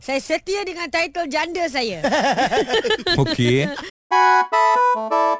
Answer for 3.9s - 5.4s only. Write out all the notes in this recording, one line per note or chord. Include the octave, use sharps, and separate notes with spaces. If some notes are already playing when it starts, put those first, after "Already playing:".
F#4 F#5 G#5 B5
A4 E5 A5 B5 D#6
B4
A3
E4 A4 D5